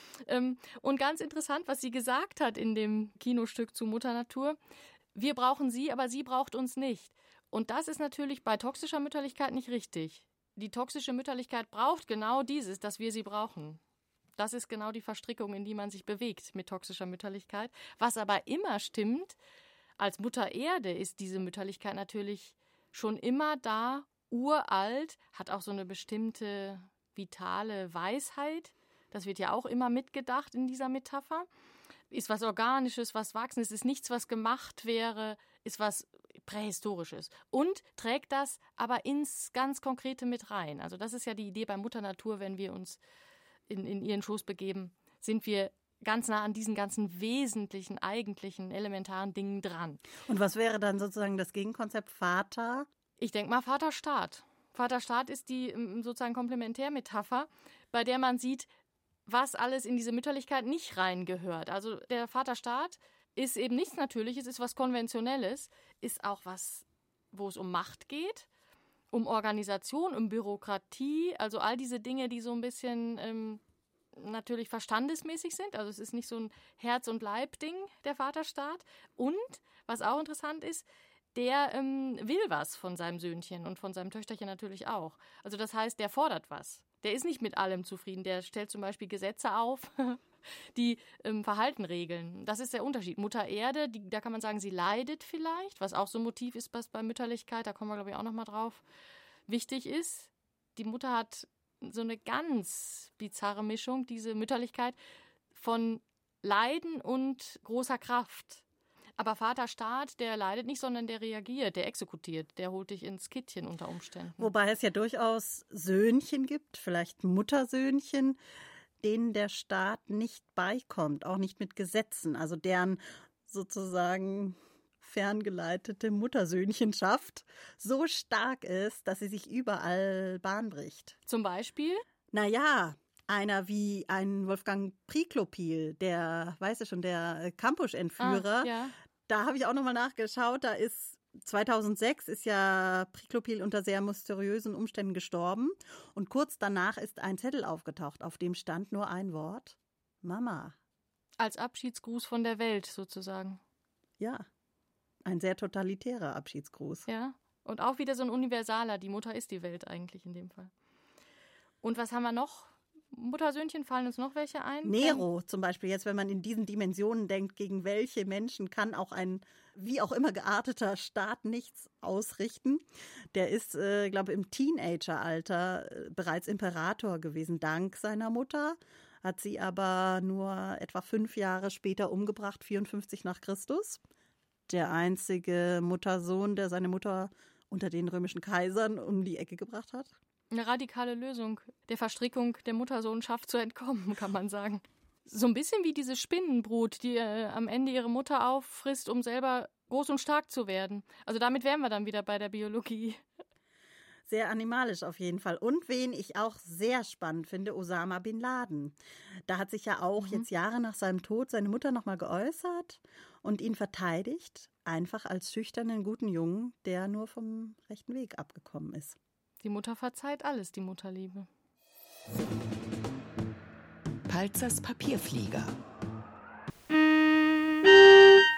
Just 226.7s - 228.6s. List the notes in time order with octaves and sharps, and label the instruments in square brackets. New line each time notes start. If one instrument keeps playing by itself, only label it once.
[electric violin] D#4
[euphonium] G4 [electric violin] A#5 G6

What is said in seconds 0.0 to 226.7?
Ähm, und ganz interessant, was sie gesagt hat in dem Kinostück zu Mutter Natur. Wir brauchen sie, aber sie braucht uns nicht. Und das ist natürlich bei toxischer Mütterlichkeit nicht richtig. Die toxische Mütterlichkeit braucht genau dieses, dass wir sie brauchen. Das ist genau die Verstrickung, in die man sich bewegt mit toxischer Mütterlichkeit. Was aber immer stimmt, als Mutter Erde ist diese Mütterlichkeit natürlich schon immer da, uralt, hat auch so eine bestimmte vitale Weisheit. Das wird ja auch immer mitgedacht in dieser Metapher. Ist was Organisches, was Wachsendes, ist nichts, was gemacht wäre, ist was Prähistorisches. Und trägt das aber ins ganz Konkrete mit rein. Also, das ist ja die Idee bei Mutter Natur, wenn wir uns in, in ihren Schoß begeben, sind wir ganz nah an diesen ganzen wesentlichen, eigentlichen, elementaren Dingen dran. Und was wäre dann sozusagen das Gegenkonzept Vater? Ich denke mal Vater-Staat. Vater-Staat ist die ähm, sozusagen Komplementärmetapher, bei der man sieht, was alles in diese Mütterlichkeit nicht reingehört. Also der Vaterstaat ist eben nichts Natürliches, ist was Konventionelles, ist auch was, wo es um Macht geht, um Organisation, um Bürokratie, also all diese Dinge, die so ein bisschen ähm, natürlich verstandesmäßig sind. Also es ist nicht so ein Herz- und Leib-Ding, der Vaterstaat. Und, was auch interessant ist, der ähm, will was von seinem Söhnchen und von seinem Töchterchen natürlich auch. Also das heißt, der fordert was. Der ist nicht mit allem zufrieden. Der stellt zum Beispiel Gesetze auf, die ähm, Verhalten regeln. Das ist der Unterschied. Mutter Erde, die, da kann man sagen, sie leidet vielleicht, was auch so ein Motiv ist was bei Mütterlichkeit, da kommen wir, glaube ich, auch nochmal drauf. Wichtig ist, die Mutter hat so eine ganz bizarre Mischung, diese Mütterlichkeit von Leiden und großer Kraft. Aber Vater Staat, der leidet nicht, sondern der reagiert, der exekutiert, der holt dich ins Kittchen unter Umständen. Wobei es ja durchaus Söhnchen gibt, vielleicht Muttersöhnchen, denen der Staat nicht beikommt, auch nicht mit Gesetzen, also deren sozusagen ferngeleitete Muttersöhnchenschaft so stark ist, dass sie sich überall Bahn bricht. Zum Beispiel? Naja, einer wie ein Wolfgang Priklopil, der, weißt du schon, der Campus-Entführer. Ah, ja. Da habe ich auch nochmal nachgeschaut. Da ist 2006 ist ja Priklopil unter sehr mysteriösen Umständen gestorben. Und kurz danach ist ein Zettel aufgetaucht, auf dem stand nur ein Wort: Mama. Als Abschiedsgruß von der Welt sozusagen. Ja. Ein sehr totalitärer Abschiedsgruß. Ja. Und auch wieder so ein universaler. Die Mutter ist die Welt eigentlich in dem Fall. Und was haben wir noch? Muttersöhnchen, fallen uns noch welche ein? Nero zum Beispiel, jetzt wenn man in diesen Dimensionen denkt, gegen welche Menschen kann auch ein wie auch immer gearteter Staat nichts ausrichten. Der ist, äh, glaube im Teenageralter äh, bereits Imperator gewesen, dank seiner Mutter, hat sie aber nur etwa fünf Jahre später umgebracht, 54 nach Christus. Der einzige Muttersohn, der seine Mutter unter den römischen Kaisern um die Ecke gebracht hat. Eine radikale Lösung der Verstrickung der Muttersohnschaft zu entkommen, kann man sagen. So ein bisschen wie diese Spinnenbrut, die äh, am Ende ihre Mutter auffrisst, um selber groß und stark zu werden. Also damit wären wir dann wieder bei der Biologie. Sehr animalisch auf jeden Fall. Und wen ich auch sehr spannend finde, Osama bin Laden. Da hat sich ja auch mhm. jetzt Jahre nach seinem Tod seine Mutter nochmal geäußert und ihn verteidigt, einfach als schüchternen, guten Jungen, der nur vom rechten Weg abgekommen ist. Die Mutter verzeiht alles, die Mutterliebe. Palzers Papierflieger.